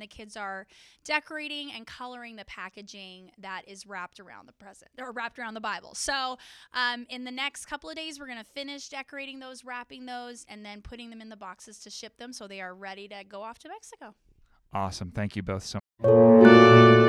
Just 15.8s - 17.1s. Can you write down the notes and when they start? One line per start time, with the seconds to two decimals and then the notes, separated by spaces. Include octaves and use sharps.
16.04 A#2 A4 C#5
16.41 A3 F#4 A4 D5 F#6